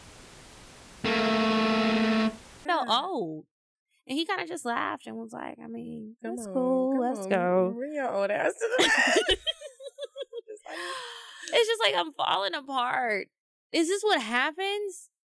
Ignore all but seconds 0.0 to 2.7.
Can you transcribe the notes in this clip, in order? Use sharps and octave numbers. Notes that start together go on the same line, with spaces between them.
A3 A#3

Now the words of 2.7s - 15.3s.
felt old. And he kind of just laughed and was like, I mean, Come that's on, cool. Let's on, go. Bring your old ass to the bed. It's just like I'm falling apart. Is this what happens?